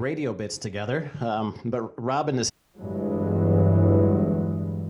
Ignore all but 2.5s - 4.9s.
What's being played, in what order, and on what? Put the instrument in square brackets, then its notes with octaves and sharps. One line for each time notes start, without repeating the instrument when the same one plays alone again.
[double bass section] G1 E2 G2 E3 F#3 G#3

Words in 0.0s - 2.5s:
radio bits together. Um, but Robin has